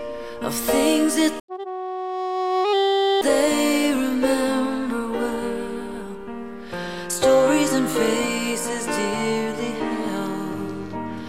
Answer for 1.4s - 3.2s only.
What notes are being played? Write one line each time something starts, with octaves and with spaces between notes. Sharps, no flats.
F#4
G4
F#4
G#4
G4